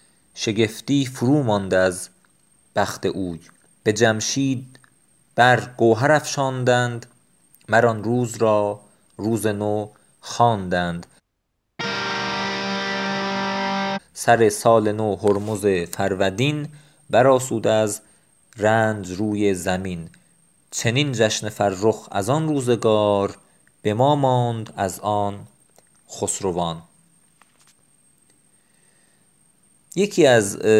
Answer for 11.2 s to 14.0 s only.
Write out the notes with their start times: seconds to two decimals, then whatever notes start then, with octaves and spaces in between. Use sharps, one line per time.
11.81 G3 A#4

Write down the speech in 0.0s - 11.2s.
شگفتی فرو مانده از بخت اوی. به جمشید بر گوهر افشاندند مران روز را روز نو خواندند.